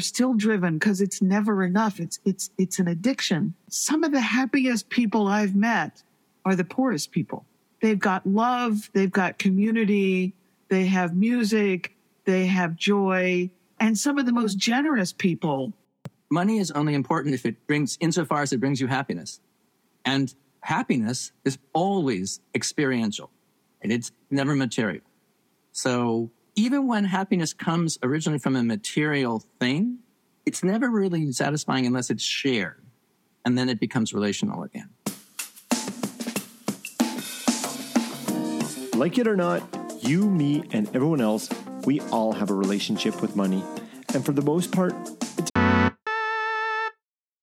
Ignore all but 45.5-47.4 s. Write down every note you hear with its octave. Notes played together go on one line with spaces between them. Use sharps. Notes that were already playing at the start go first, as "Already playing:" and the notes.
F#2 A3 B3
A4